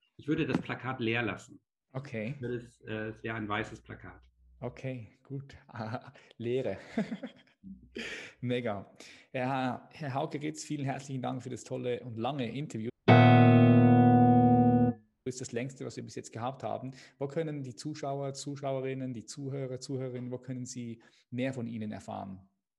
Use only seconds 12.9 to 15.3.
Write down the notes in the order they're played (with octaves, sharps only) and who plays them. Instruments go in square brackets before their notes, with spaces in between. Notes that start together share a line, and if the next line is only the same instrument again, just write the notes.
[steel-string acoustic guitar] D#2 A#2 B3 E5 F#5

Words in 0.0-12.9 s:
ich, würde das Plakat leer lassen. Okay. Es äh, wäre ein weißes Plakat. Okay, gut. Ah, Lehre. Mega. Herr, Herr Hauke Ritz, vielen herzlichen Dank für das tolle und lange Interview.